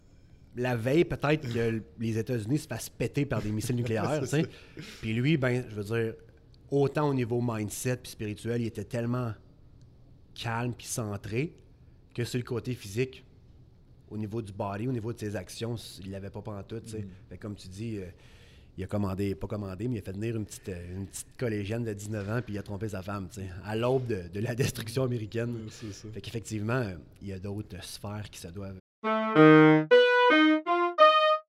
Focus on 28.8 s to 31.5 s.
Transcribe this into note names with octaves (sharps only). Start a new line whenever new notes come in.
A3
D#3
B4
D#4
F4
D#5